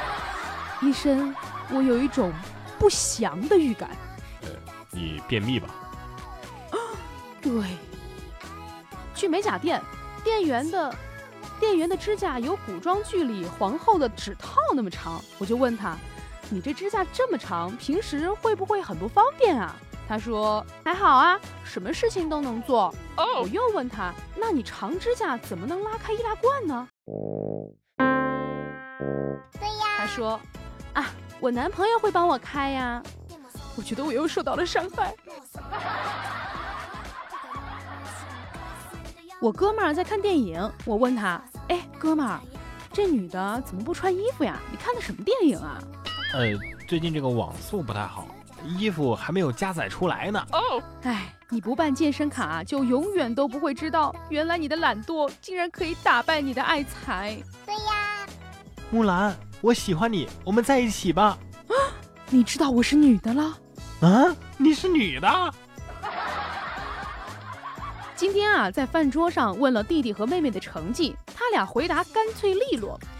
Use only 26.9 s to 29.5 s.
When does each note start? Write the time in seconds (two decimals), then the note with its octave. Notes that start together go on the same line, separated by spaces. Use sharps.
27.07 G#1
28.00 D2 C4
29.00 C#2